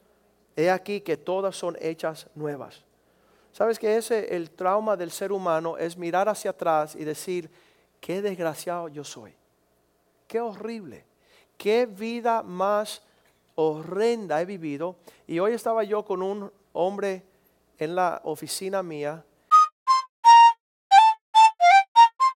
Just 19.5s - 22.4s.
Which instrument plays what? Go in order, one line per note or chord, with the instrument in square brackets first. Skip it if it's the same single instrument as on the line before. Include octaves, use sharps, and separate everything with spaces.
[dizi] D#6
C6
A#5
G5
A5
A5
F5
G5
A#5
C6